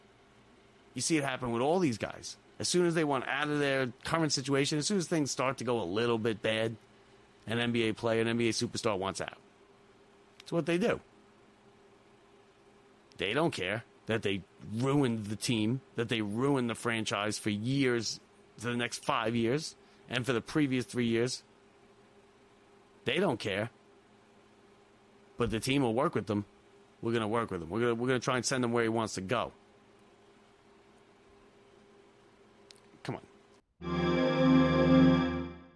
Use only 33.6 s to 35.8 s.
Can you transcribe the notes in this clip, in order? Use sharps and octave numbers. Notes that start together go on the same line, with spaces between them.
D#2 F3 C4 D6 G#6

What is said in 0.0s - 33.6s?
You see it happen with all these guys. As soon as they want out of their current situation, as soon as things start to go a little bit bad, an NBA player, an NBA superstar wants out. It's what they do. They don't care that they ruined the team, that they ruined the franchise for years, for the next five years, and for the previous three years. They don't care. But the team will work with them. We're going to work with them. We're going we're to try and send him where he wants to go. Come on.